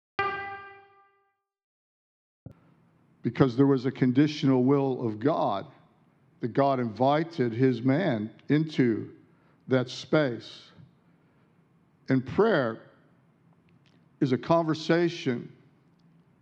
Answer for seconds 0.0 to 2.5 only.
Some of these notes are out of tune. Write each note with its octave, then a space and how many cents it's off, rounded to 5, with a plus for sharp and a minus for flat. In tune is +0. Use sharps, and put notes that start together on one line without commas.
G4 +15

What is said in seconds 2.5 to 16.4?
because there was a conditional will of God that God invited his man into that space. And prayer is a conversation